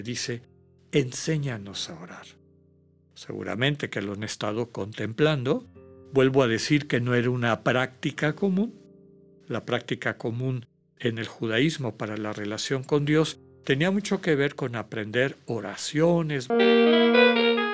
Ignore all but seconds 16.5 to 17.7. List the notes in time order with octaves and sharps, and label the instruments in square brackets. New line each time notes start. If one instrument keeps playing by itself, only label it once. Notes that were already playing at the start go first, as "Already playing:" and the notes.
Already playing: [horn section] A#3
[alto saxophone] G4
D#4
E4
B4
A#4
G#4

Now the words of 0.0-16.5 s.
dice, enséñanos a orar. Seguramente que lo han estado contemplando. Vuelvo a decir que no era una práctica común. La práctica común en el judaísmo para la relación con Dios tenía mucho que ver con aprender oraciones,